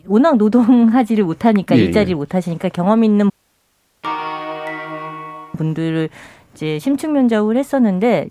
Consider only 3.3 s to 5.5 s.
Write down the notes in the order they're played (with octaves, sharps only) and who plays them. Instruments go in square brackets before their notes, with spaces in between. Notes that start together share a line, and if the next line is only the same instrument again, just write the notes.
[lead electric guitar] D#3 [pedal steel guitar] F#4 A#4 [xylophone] A#5 D6
[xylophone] B6